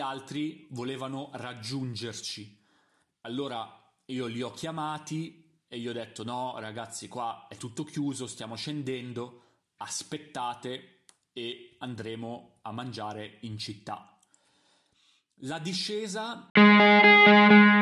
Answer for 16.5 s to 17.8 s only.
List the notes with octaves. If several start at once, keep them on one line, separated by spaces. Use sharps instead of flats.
G#3
G#4
G#4
G#3
G#3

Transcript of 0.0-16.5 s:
altri volevano raggiungerci. Allora io li ho chiamati e gli ho detto no ragazzi qua è tutto chiuso, stiamo scendendo, aspettate e andremo a mangiare in città. La discesa